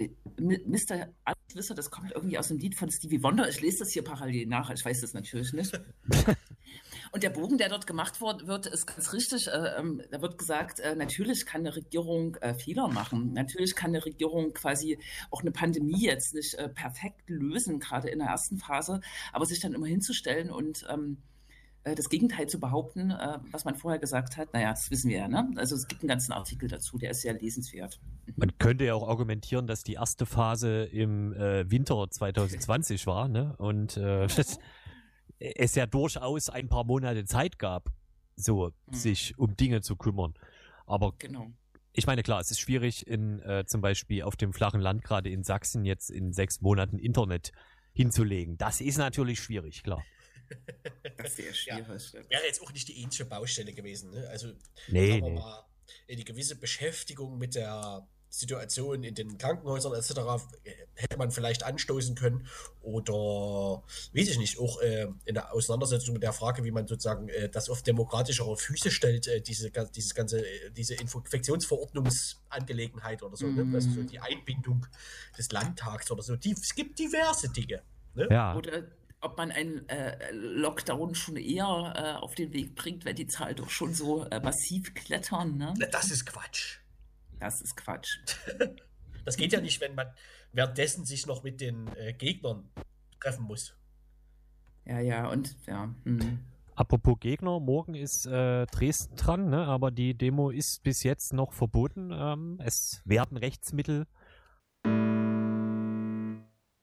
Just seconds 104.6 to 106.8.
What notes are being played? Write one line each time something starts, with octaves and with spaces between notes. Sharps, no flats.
A2 G3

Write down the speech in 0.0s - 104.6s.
Mr. Alleswisser, das kommt irgendwie aus dem Lied von Stevie Wonder. Ich lese das hier parallel nach, ich weiß das natürlich nicht. Und der Bogen, der dort gemacht wird, ist ganz richtig. Äh, ähm, da wird gesagt, äh, natürlich kann eine Regierung Fehler machen. Natürlich kann eine Regierung quasi auch eine Pandemie jetzt nicht perfekt lösen, gerade in der ersten Phase, aber sich dann immer hinzustellen und ähm, äh, das Gegenteil zu behaupten, äh, was man vorher gesagt hat, naja, das wissen wir ja. Ne? Also es gibt einen ganzen Artikel dazu, der ist sehr lesenswert. Man könnte ja auch argumentieren, dass die erste Phase im äh, Winter 2020 war, ne? Und äh, es ja durchaus ein paar Monate Zeit gab, so mhm. sich um Dinge zu kümmern. Aber genau. ich meine, klar, es ist schwierig, in äh, zum Beispiel auf dem flachen Land, gerade in Sachsen, jetzt in sechs Monaten Internet hinzulegen. Das ist natürlich schwierig, klar. Das ist sehr schwierig. Ja, wäre jetzt auch nicht die ähnliche Baustelle gewesen. Ne? Also, nee, nee. mal, eine gewisse Beschäftigung mit der Situation in den Krankenhäusern etc. hätte man vielleicht anstoßen können oder weiß ich nicht, auch äh, in der Auseinandersetzung mit der Frage, wie man sozusagen äh, das auf demokratischere Füße stellt, äh, diese, dieses ganze, äh, diese Infektionsverordnungsangelegenheit oder so, mm. ne? Mhm. also so die Einbindung des Landtags oder so. Die, es gibt diverse Dinge. Ne? Ja. Oder ob man einen äh, Lockdown schon eher äh, auf den Weg bringt, wenn die Zahlen doch schon so äh, massiv klettern. Ne? Das ist Quatsch. Das ist Quatsch. das geht ja nicht, wenn man währenddessen sich noch mit den äh, Gegnern treffen muss. Ja, ja, und ja. Hm. Apropos Gegner, morgen ist äh, Dresden dran, ne? aber die Demo ist bis jetzt noch verboten. Ähm, es werden Rechtsmittel